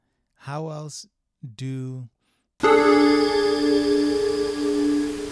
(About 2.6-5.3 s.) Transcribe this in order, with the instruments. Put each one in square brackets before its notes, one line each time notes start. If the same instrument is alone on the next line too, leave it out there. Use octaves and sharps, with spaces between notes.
[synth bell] D4 G#4 A4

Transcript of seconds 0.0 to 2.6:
how else do